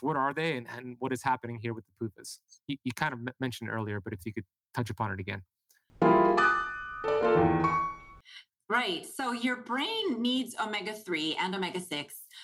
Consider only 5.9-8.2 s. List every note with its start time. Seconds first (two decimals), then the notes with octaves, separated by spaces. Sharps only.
6.02 G3 A#3 E4 F4 G#4
6.37 D6 D#6 F#6 A6
7.04 A4 D5
7.21 A#3 F4 A4
7.35 E2 D#3
7.64 C#6